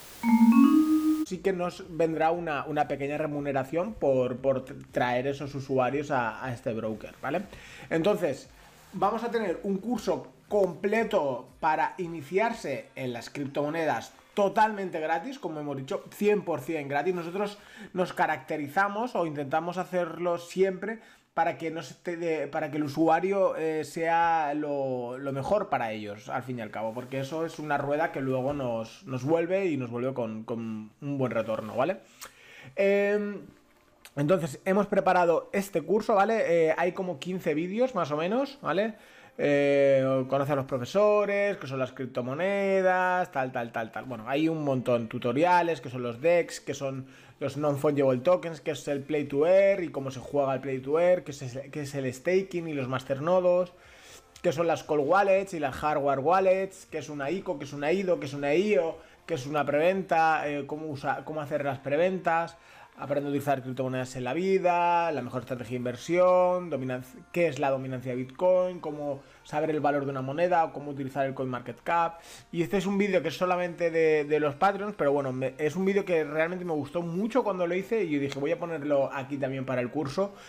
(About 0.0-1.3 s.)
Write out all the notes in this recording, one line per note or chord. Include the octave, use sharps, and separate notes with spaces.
A#3
A3
A#3
C#4
D#4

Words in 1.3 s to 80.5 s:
sí que nos vendrá una, pequeña remuneración por, traer esos usuarios a este broker, ¿vale? Entonces, vamos a tener un curso completo para iniciarse en las criptomonedas totalmente gratis, como hemos dicho, 100% gratis. Nosotros nos caracterizamos o intentamos hacerlo siempre para que, no para que el usuario eh, sea lo, mejor para ellos, al fin y al cabo, porque eso es una rueda que luego nos, vuelve y nos vuelve con, un buen retorno, ¿vale? Em, entonces, hemos preparado este curso, ¿vale? Eh, hay como 15 vídeos más o menos, ¿vale? Eh, conoce a los profesores, que son las criptomonedas, tal, tal, tal, tal. Bueno, hay un montón de tutoriales, que son los DEX, que son los non-fungible tokens, que es el play to earn y cómo se juega el play to earn, que es, que el staking y los masternodos. qué son las cold wallets y las hardware wallets, qué es una ICO, qué es una IDO, qué es una IO, qué es una preventa, eh, cómo hacer las preventas, aprende a utilizar criptomonedas en la vida, la mejor estrategia de inversión, qué es la dominancia de Bitcoin, cómo saber el valor de una moneda o cómo utilizar el CoinMarketCap. Y este es un vídeo que es solamente de, los Patreons, pero bueno, es un vídeo que realmente me gustó mucho cuando lo hice y yo dije voy a ponerlo aquí también para el curso,